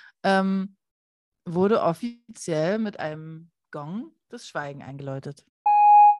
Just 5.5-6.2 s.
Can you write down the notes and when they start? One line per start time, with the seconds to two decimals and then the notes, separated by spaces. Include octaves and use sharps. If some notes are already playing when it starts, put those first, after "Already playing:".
5.66 G#5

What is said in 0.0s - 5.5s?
ähm, wurde offiziell mit einem Gong das Schweigen eingeläutet.